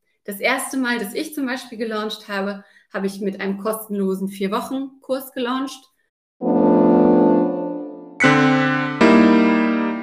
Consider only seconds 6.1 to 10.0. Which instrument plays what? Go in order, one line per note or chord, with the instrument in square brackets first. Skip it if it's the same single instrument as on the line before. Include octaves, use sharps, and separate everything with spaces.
[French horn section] F3 A3 B3 C#4 D4
[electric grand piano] D3 C4 F#6 B6 C#7
G3 A#3 D#4 E4